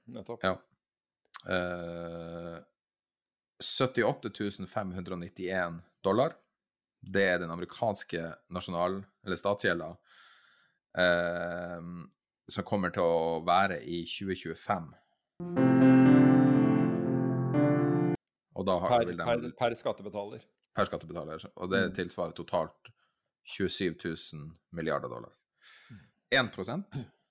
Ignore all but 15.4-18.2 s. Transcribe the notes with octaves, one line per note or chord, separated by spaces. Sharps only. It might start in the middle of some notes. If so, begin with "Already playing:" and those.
Already playing: F3
A2 C3 C4
A2 C3 C4
D3 F3 D4
F3
A2
F3
C3
C3
D3 F3 D4
F3